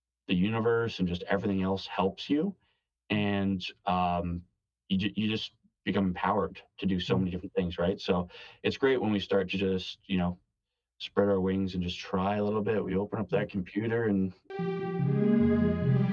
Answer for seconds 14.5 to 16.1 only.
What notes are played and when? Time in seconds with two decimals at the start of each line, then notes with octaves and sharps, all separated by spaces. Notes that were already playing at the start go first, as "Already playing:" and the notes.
Already playing: G4
14.59 F3
14.80 F3
14.99 C#3 G#3 G#4
15.21 A#3
15.40 F2
15.62 F3
15.82 C3 G3 G4